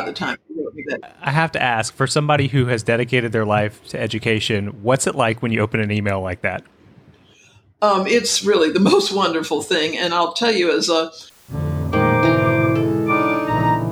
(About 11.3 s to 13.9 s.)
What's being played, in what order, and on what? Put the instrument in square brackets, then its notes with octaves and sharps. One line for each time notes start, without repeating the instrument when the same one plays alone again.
[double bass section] A1 F2 [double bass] D3
[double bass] A#2 G#3 [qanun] D#3 [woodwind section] C5 D6
[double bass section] G#1 [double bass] B2 D3 [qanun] E3 A#5 C6
[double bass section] G#3 [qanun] A4
[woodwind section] A2 D6 [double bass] D4 D#4
[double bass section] A#1 C#3 E3 [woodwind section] A#5